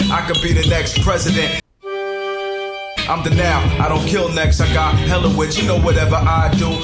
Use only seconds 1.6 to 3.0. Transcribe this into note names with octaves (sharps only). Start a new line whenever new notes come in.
G4 D5 G5